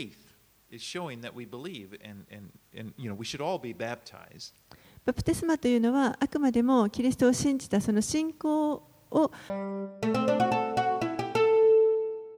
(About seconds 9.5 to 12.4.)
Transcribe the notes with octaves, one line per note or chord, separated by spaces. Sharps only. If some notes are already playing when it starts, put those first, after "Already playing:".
Already playing: G3
A3
C4
D4
F#4
A4
F#4
E4
G4
A4